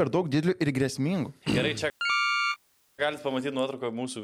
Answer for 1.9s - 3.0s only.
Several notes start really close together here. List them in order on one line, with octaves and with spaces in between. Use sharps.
F6 C#7 D6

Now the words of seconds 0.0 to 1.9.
per daug didelių ir grėsmingų. Gerai, čia